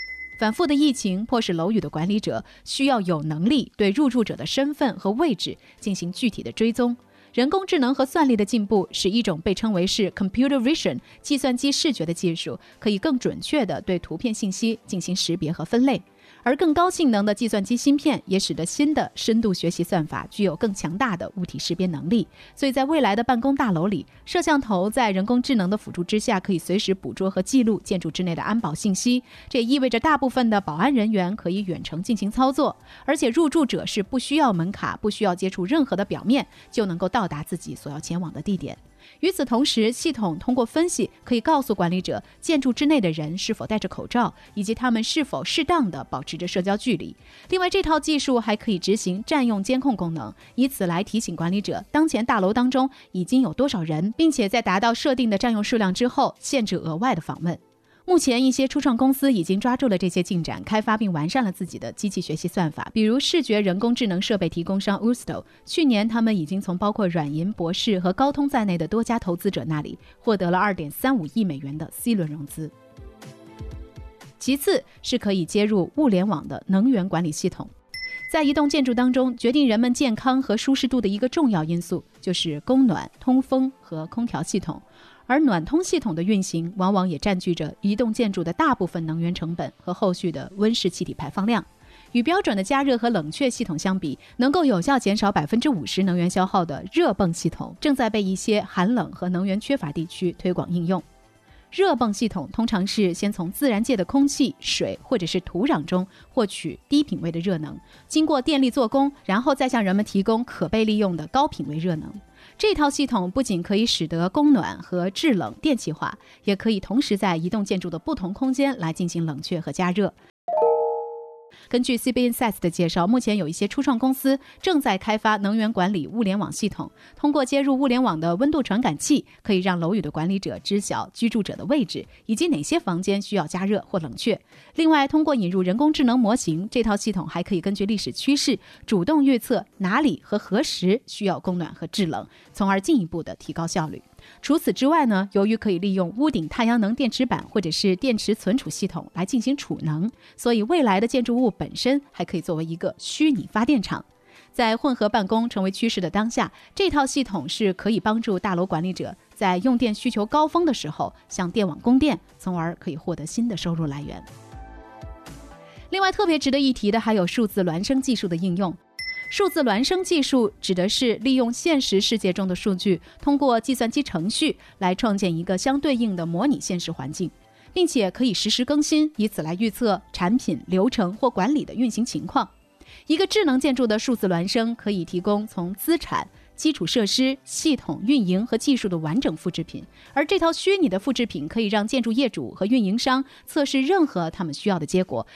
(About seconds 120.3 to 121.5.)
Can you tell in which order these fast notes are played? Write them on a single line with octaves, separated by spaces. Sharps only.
F5 D#5 A5 A#4 G#5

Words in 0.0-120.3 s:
反复的疫情迫使楼宇的管理者需要有能力对入住者的身份和位置进行具体的追踪。人工智能和算力的进步，使一种被称为是 computer vision 计算机视觉的技术，可以更准确地对图片信息进行识别和分类。而更高性能的计算机芯片也使得新的深度学习算法具有更强大的物体识别能力。所以在未来的办公大楼里，摄像头在人工智能的辅助之下，可以随时捕捉和记录建筑之内的安保信息。这也意味着大部分的保安人员可以远程进行操作，而且入住者是不需要门卡、不需要接触任何的表面，就能够到达自己所要前往的地点。与此同时，系统通过分析可以告诉管理者建筑之内的人是否戴着口罩，以及他们是否适当的保持着社交距离。另外，这套技术还可以执行占用监控功能，以此来提醒管理者当前大楼当中已经有多少人，并且在达到设定的占用数量之后，限制额外的访问。目前，一些初创公司已经抓住了这些进展，开发并完善了自己的机器学习算法。比如，视觉人工智能设备提供商 Usto，去年他们已经从包括软银、博士和高通在内的多家投资者那里获得了二点三五亿美元的 C 轮融资。其次是可以接入物联网的能源管理系统。在一栋建筑当中，决定人们健康和舒适度的一个重要因素就是供暖、通风和空调系统。而暖通系统的运行，往往也占据着一栋建筑的大部分能源成本和后续的温室气体排放量。与标准的加热和冷却系统相比，能够有效减少百分之五十能源消耗的热泵系统，正在被一些寒冷和能源缺乏地区推广应用。热泵系统通常是先从自然界的空气、水或者是土壤中获取低品位的热能，经过电力做工，然后再向人们提供可被利用的高品位热能。这套系统不仅可以使得供暖和制冷电气化，也可以同时在一栋建筑的不同空间来进行冷却和加热。